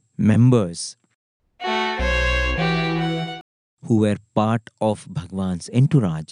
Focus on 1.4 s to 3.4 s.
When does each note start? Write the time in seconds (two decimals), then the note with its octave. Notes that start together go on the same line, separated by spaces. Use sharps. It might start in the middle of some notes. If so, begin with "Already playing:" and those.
1.62 A3 F#4
1.99 B1 C5 C#5
2.58 E3 F#4 G4
3.00 F#5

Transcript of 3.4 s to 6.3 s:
who were part of Bhagwan's entourage.